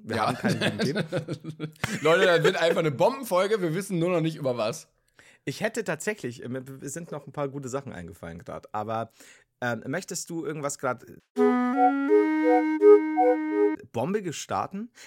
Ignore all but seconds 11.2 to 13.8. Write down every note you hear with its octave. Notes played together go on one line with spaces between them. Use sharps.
B3 G#4
C#4 B4 F#5
D#4 G#4
B4 F#5
D#4 G#4
B4 F#5
G#4